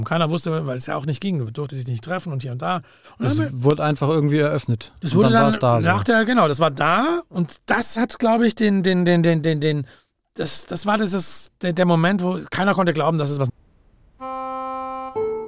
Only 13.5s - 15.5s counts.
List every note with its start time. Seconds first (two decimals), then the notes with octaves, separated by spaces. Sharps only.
14.20 C4
15.16 D#2 A4